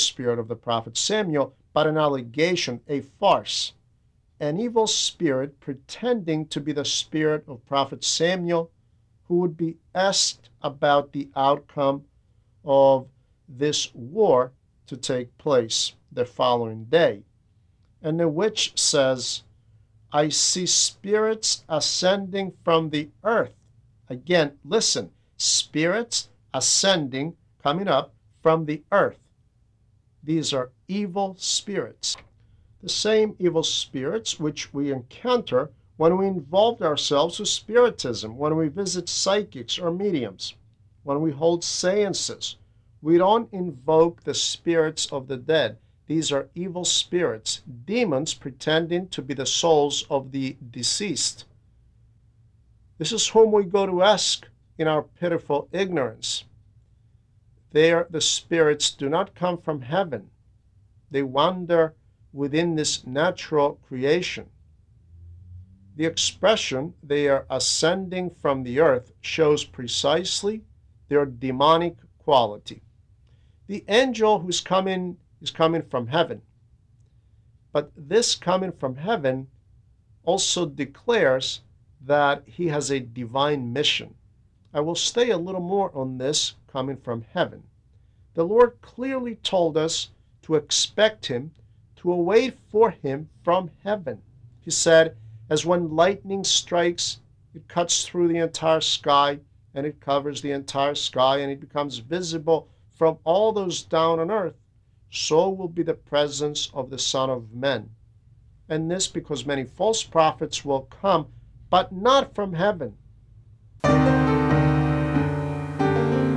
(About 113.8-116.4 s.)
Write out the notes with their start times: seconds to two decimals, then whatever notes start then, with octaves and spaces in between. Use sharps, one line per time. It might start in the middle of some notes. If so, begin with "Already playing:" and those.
113.84 D2 C3 D#3 D5
114.06 C5
114.27 A4
114.49 D2 C3 D#3
115.14 F#2 D3
115.79 D3 G4
115.84 F#2
115.96 A#3
116.12 C4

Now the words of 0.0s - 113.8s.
spirit of the prophet Samuel, but an allegation, a farce, an evil spirit pretending to be the spirit of prophet Samuel, who would be asked about the outcome of this war to take place the following day. And the witch says, I see spirits ascending from the earth. Again, listen, spirits ascending, coming up from the earth. These are evil spirits. The same evil spirits which we encounter when we involve ourselves with spiritism, when we visit psychics or mediums, when we hold seances. We don't invoke the spirits of the dead. These are evil spirits, demons pretending to be the souls of the deceased. This is whom we go to ask in our pitiful ignorance. There, the spirits do not come from heaven. They wander within this natural creation. The expression they are ascending from the earth shows precisely their demonic quality. The angel who's coming is coming from heaven. But this coming from heaven also declares that he has a divine mission. I will stay a little more on this coming from heaven. The Lord clearly told us to expect him, to await for him from heaven. He said, as when lightning strikes, it cuts through the entire sky and it covers the entire sky and it becomes visible from all those down on earth, so will be the presence of the Son of Man. And this because many false prophets will come, but not from heaven.